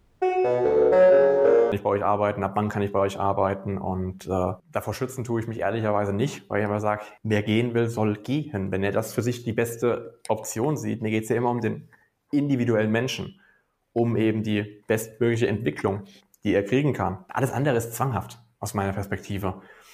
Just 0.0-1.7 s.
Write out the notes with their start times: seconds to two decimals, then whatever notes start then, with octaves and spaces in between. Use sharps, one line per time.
0.22 F#4
0.44 B2
0.64 D2
0.92 F#3
1.11 C#3
1.44 A#2